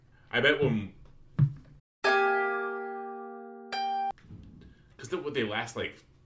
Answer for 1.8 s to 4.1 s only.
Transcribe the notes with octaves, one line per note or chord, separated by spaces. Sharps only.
A#3 D#4 G4 G#5
G5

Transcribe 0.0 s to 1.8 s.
I bet when